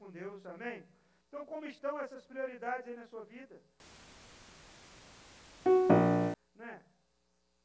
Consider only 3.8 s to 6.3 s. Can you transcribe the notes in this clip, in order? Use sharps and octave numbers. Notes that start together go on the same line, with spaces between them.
F#4
A#1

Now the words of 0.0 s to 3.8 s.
com Deus. Amém? Então, como estão essas prioridades aí na sua vida?